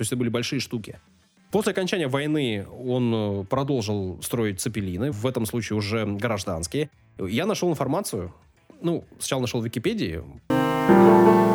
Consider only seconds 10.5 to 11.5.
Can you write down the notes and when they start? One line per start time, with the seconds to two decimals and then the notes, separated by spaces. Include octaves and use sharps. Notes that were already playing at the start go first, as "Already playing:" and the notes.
Already playing: C3 D#3 C4
10.88 A#2 F3 G3
11.06 A3
11.26 A3